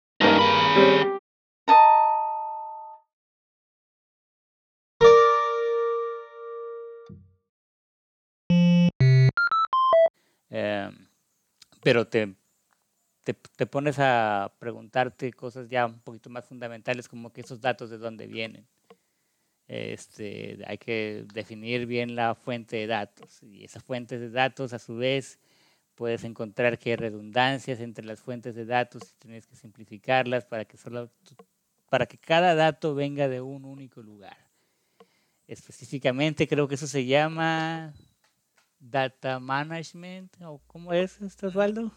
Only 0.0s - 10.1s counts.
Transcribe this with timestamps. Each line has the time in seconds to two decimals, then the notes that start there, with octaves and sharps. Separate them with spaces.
0.21 G2 A#3 C#4 D#4 A#4
0.39 G#4 B5
0.76 G3 C4 C#4
1.02 G4
1.68 D#5 A5 A#5
5.01 A#4 D5
8.50 F3
9.00 C3
9.37 F6
9.51 E6
9.73 C6
9.93 E5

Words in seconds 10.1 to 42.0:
Eh, pero te te, pones a preguntarte cosas ya un poquito más fundamentales, como que esos datos de dónde vienen. Este, hay que definir bien la fuente de datos. Y esas fuentes de datos, a su vez, puedes encontrar que hay redundancias entre las fuentes de datos y tienes que simplificarlas para que, solo, para que cada dato venga de un único lugar. Específicamente creo que eso se llama data management, ¿o cómo es esto, Osvaldo?